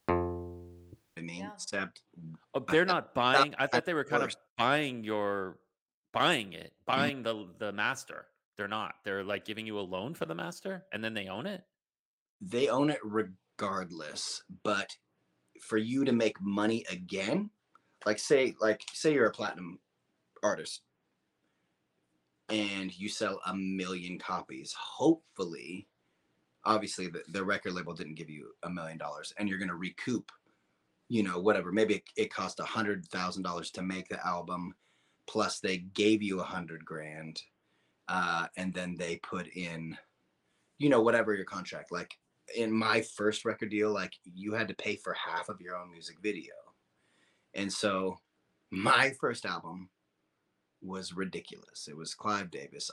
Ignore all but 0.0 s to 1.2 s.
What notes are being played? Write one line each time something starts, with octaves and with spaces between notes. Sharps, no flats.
F2